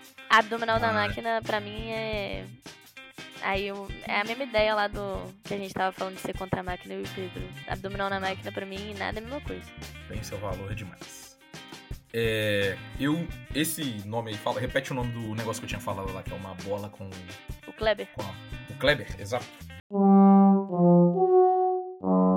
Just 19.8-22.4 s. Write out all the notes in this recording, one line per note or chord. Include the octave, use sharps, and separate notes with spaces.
G3
F3
F#4
F#2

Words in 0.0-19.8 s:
Abdominal da máquina, pra mim, é. Aí eu... é a mesma ideia lá do que a gente tava falando de ser contra a máquina e o Pedro. Abdominal na máquina, pra mim, nada é a mesma coisa. Tem seu valor demais. É, eu. Esse nome aí, fala, repete o nome do negócio que eu tinha falado lá, que é uma bola com. O Kleber. Com a, o Kleber, exato.